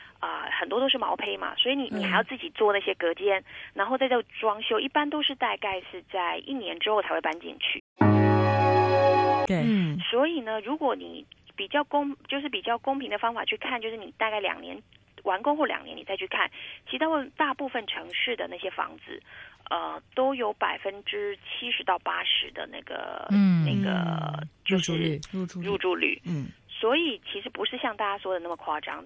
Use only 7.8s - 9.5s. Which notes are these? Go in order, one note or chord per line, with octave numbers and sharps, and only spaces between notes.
G#2 C#4 F#4 C#5 G#5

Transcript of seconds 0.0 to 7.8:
啊，很多都是毛坯嘛，所以你你还要自己做那些隔间，然后再做装修，一般都是大概是在一年之后才会搬进去。